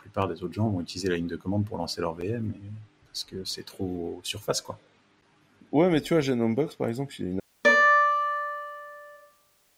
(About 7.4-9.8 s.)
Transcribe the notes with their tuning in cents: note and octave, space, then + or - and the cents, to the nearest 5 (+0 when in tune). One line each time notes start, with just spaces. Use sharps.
D5 +0